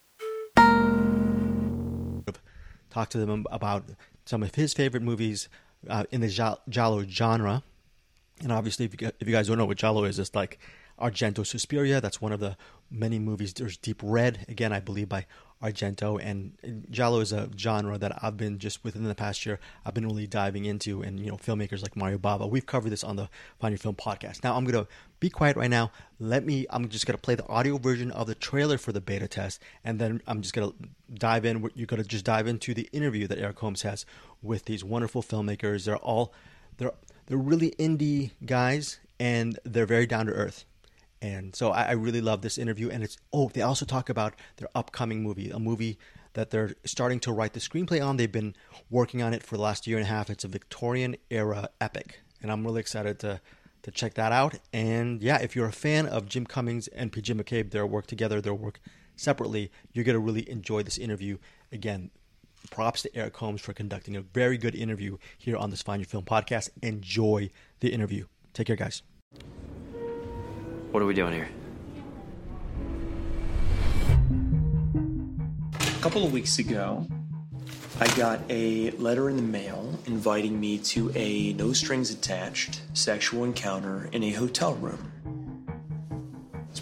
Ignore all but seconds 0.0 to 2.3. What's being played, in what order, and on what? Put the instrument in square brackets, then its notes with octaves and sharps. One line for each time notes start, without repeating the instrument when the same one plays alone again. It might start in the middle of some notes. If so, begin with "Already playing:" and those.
[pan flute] A4
[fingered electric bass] F1 A#3 [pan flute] G#3 [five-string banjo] A#4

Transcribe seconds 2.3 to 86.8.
have talked to them about some of his favorite movies uh, in the Giallo genre. And obviously, if you, if you guys don't know what Giallo is, it's like Argento Suspiria. That's one of the many movies. There's Deep Red, again, I believe, by Argento. And Giallo is a genre that I've been just within the past year, I've been really diving into. And, you know, filmmakers like Mario Bava, we've covered this on the Find Your Film podcast. Now, I'm going to be quiet right now. Let me, I'm just going to play the audio version of the trailer for the beta test. And then I'm just going to dive in. You're going to just dive into the interview that Eric Holmes has with these wonderful filmmakers. They're all, they're, they're really indie guys and they're very down to earth and so I, I really love this interview. And it's oh, they also talk about their upcoming movie, a movie that they're starting to write the screenplay on. They've been working on it for the last year and a half. It's a Victorian era epic, and I'm really excited to to check that out. And yeah, if you're a fan of Jim Cummings and PJ McCabe, their work together, their work separately, you're gonna really enjoy this interview. Again, props to Eric Holmes for conducting a very good interview here on this Find Your Film podcast. Enjoy the interview. Take care, guys. What are we doing here? A couple of weeks ago, I got a letter in the mail inviting me to a no strings attached sexual encounter in a hotel room. It's